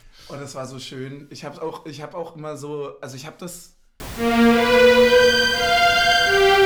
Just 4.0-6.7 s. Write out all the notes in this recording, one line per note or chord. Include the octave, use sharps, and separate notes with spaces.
A#3
B4
G6
F5
G6
G4